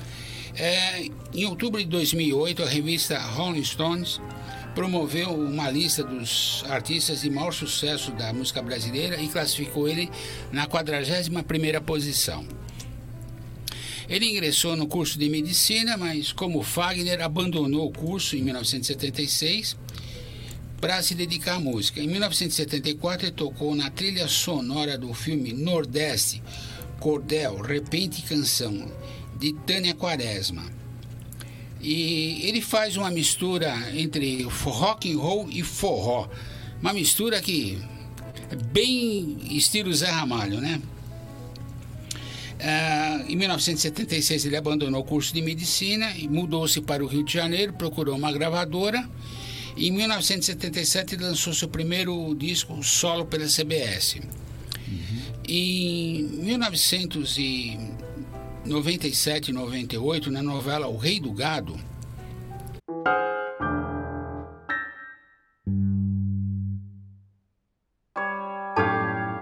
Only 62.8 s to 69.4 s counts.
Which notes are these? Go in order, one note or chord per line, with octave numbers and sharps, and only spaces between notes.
E3
G#4 C5 F#5 G#5 D#6 F6
E1 D2 D6 G6
E6 G6 A6 A#6
G2
G3 C#5
F#2 A2 D#4 G4 A4 C#5 F5 A5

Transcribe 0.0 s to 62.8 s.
É, em outubro de 2008, a revista Rolling Stones promoveu uma lista dos artistas de maior sucesso da música brasileira e classificou ele na 41ª posição. Ele ingressou no curso de medicina, mas como Fagner abandonou o curso em 1976 para se dedicar à música. Em 1974 ele tocou na trilha sonora do filme Nordeste, Cordel, Repente e Canção, de Tânia Quaresma. E ele faz uma mistura entre rock and roll e forró. Uma mistura que é bem estilo Zé Ramalho, né? Ah, em 1976 ele abandonou o curso de medicina e mudou-se para o Rio de Janeiro, procurou uma gravadora. Em 1977 ele lançou seu primeiro disco solo pela CBS. Em 1997 e 98, na novela O Rei do Gado,